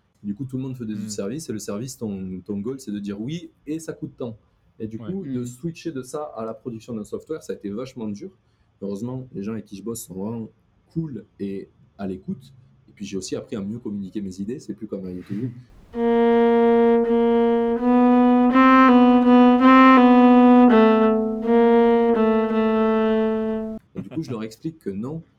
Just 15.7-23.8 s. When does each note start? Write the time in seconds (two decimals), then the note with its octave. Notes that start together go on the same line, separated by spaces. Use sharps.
15.96 A#3
17.06 A#3
17.79 B3
18.52 C4
18.88 B3
19.24 B3
19.61 C4
19.97 B3
20.70 A3
21.44 A#3
22.16 A3
22.53 A3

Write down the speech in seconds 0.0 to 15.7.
Du coup, tout le monde faisait du hmm. service et le service, ton, ton goal, c'est de dire oui et ça coûte tant. Et du coup, de switcher de ça à la production d'un software, ça a été vachement dur. Heureusement, les gens avec qui je bosse sont vraiment cool et à l'écoute. Et puis j'ai aussi appris à mieux communiquer mes idées, c'est plus comme un YouTube.